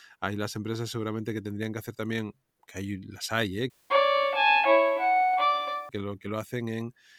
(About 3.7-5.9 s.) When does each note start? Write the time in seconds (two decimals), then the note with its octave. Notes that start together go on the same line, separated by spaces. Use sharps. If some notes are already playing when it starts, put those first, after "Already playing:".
3.90 C#5 D5
4.35 G#5 A5
4.66 E4 C#5
4.99 F#5
5.38 D5 D6